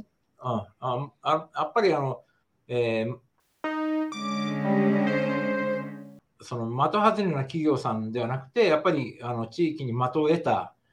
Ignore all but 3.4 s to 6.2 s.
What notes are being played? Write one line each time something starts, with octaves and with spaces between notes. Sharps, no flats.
D#4
D3 G#3 C#4 D6
G3
C5